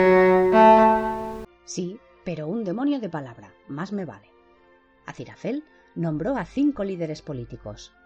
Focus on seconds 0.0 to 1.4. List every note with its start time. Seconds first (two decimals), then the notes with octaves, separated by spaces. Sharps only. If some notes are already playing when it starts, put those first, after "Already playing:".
Already playing: F#3
0.53 A3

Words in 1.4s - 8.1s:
Sí, pero un demonio de palabra. Más me vale. Acirafel nombró a cinco líderes políticos.